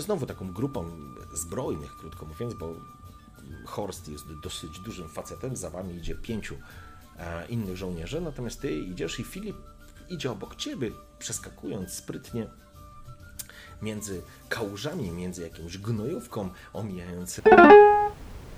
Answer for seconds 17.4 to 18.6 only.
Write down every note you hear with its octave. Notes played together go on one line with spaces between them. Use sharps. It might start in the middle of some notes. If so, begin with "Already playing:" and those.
A4
F#4
F4
D4
G#4